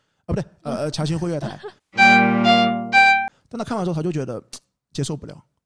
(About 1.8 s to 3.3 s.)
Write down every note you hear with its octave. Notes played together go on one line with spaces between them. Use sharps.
A#2 G3 A#3 G5
F5
G5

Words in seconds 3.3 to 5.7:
但他看完之后他就觉得接受不了，